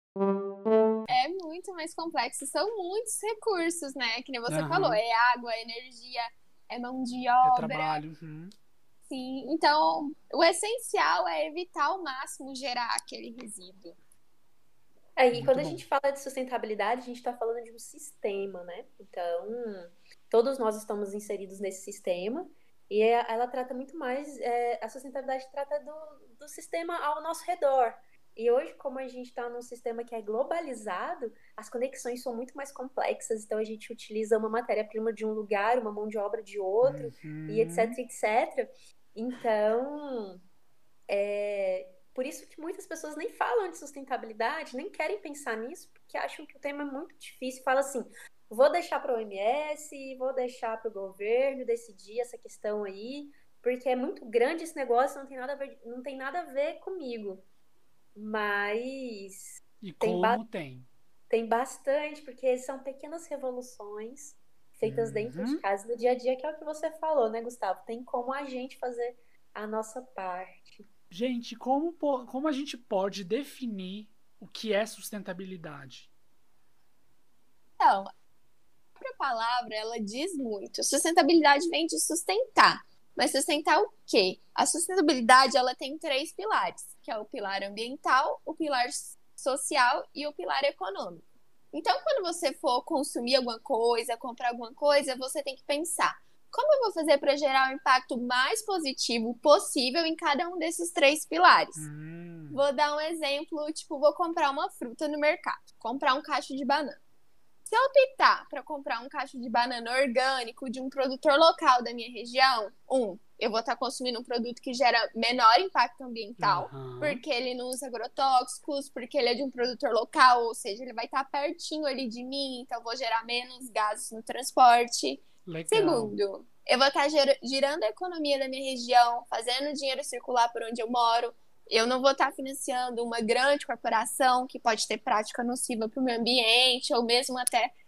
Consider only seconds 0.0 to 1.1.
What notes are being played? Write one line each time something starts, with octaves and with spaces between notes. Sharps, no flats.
G3
A3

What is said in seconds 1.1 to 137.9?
é muito mais complexo. São muitos recursos, né? Que nem você Aham. falou, é água, é energia, é mão de É obra. trabalho. uhum. Sim, então o essencial é evitar ao máximo gerar aquele resíduo. É, e Muito quando a bom. gente fala de sustentabilidade, a gente está falando de um sistema, né? Então, todos nós estamos inseridos nesse sistema e é- ela trata muito mais, é, a sustentabilidade trata do, do sistema ao nosso redor. E hoje, como a gente está num sistema que é globalizado, as conexões são muito mais complexas, então a gente utiliza uma matéria-prima de um lugar, uma mão de obra de outro, Uhum. e etc, etc. Então, é por isso que muitas pessoas nem falam de sustentabilidade, nem querem pensar nisso, porque acham que o tema é muito difícil. Fala assim, vou deixar para o OMS, vou deixar para o governo decidir essa questão aí, porque é muito grande esse negócio, não tem nada a ver, não tem nada a ver comigo. Mas E tem como ba- tem? tem bastante, porque são pequenas revoluções feitas Uhum. dentro de casa no dia a dia, que é o que você falou, né, Gustavo? Tem como a gente fazer a nossa parte. Gente, como, como a gente pode definir o que é sustentabilidade? Então, a própria palavra, ela diz muito. Sustentabilidade vem de sustentar. Mas sustentar o quê? A sustentabilidade, ela tem três pilares, que é o pilar ambiental, o pilar social e o pilar econômico. Então, quando você for consumir alguma coisa, comprar alguma coisa, você tem que pensar: como eu vou fazer para gerar o impacto mais positivo possível em cada um desses três pilares? Hum, Vou dar um exemplo, tipo, vou comprar uma fruta no mercado, comprar um cacho de banana. Se eu optar para comprar um cacho de banana orgânico de um produtor local da minha região, um, eu vou estar consumindo um produto que gera menor impacto ambiental, aham. porque ele não usa agrotóxicos, porque ele é de um produtor local, ou seja, ele vai estar pertinho ali de mim, então eu vou gerar menos gases no transporte. Legal. Segundo, eu vou estar ger- girando a economia da minha região, fazendo o dinheiro circular por onde eu moro. Eu não vou estar financiando uma grande corporação que pode ter prática nociva para o meio ambiente, ou mesmo até